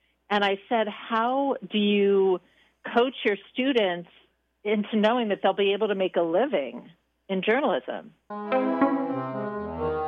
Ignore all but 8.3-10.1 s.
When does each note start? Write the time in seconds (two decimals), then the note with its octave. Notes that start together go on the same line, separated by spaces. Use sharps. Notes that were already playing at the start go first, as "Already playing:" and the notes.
Already playing: G#3
8.45 E4
8.52 C4
8.67 E3
8.81 C#4
8.89 C4
9.12 C3
9.33 G#3
9.56 E2
9.77 D#3